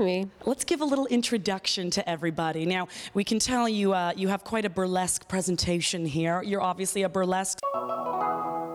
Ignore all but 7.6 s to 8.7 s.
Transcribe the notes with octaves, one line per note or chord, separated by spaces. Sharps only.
C#5
B2 E5
E5
E2
B4
F#4
E3 G#4
E3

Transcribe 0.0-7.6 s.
me. Let's give a little introduction to everybody. Now, we can tell you uh, you have quite a burlesque presentation here. You're obviously a burlesque